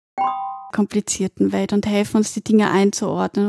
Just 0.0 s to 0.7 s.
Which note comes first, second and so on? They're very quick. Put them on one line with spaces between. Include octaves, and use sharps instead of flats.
G5 B5 C6 D#6